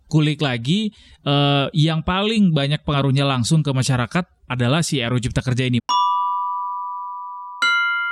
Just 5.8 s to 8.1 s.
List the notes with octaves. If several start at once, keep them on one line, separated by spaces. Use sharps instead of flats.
B5 D6
F6 C7 F#7